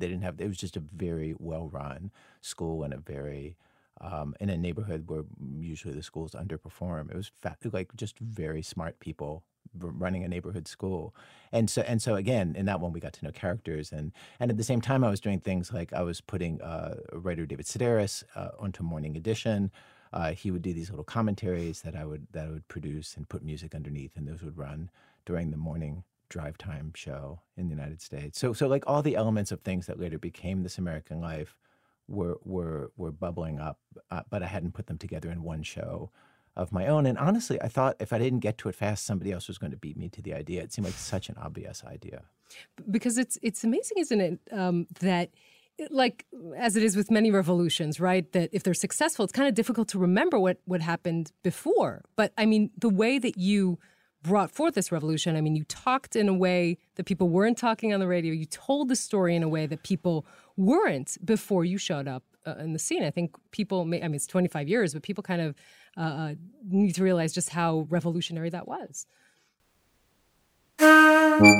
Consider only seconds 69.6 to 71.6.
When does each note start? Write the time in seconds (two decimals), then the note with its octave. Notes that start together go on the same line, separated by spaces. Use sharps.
70.80 D#4
71.39 G#2 D7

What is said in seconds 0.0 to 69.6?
They didn't have. It was just a very well run school and a very um, in a neighborhood where usually the schools underperform. It was fa- like just very smart people running a neighborhood school. And so and so again in that one we got to know characters. And and at the same time i was doing things like i was putting uh, writer david sedaris uh, onto morning edition. Uh, he would do these little commentaries that i would that i would produce and put music underneath and those would run during the morning drive time show in the united states. So so like all the elements of things that later became this american life were were were bubbling up uh, but i hadn't put them together in one show of my own. And honestly, I thought if I didn't get to it fast, somebody else was going to beat me to the idea. It seemed like such an obvious idea. Because it's it's amazing, isn't it, um, that like as it is with many revolutions, right? That if they're successful, it's kind of difficult to remember what what happened before. But I mean, the way that you brought forth this revolution. I mean, you talked in a way that people weren't talking on the radio. You told the story in a way that people weren't before you showed up uh, in the scene. I think people, may, I mean, it's 25 years, but people kind of uh, uh, need to realize just how revolutionary that was.